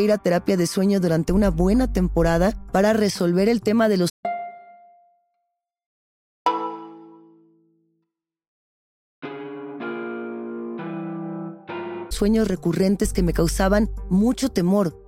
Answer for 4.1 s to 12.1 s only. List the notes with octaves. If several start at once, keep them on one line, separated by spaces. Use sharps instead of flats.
F5
E3 A3 B5
D3 C#4 G#4
A#3 F4 G#4 A#4
E3 G3 E4 B4
G#2 F#3 A3 F4 B4 A#5